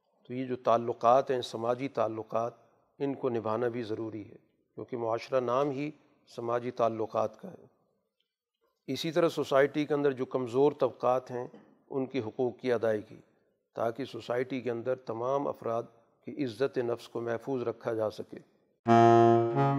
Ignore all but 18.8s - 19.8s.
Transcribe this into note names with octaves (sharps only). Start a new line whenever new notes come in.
A#2
C#3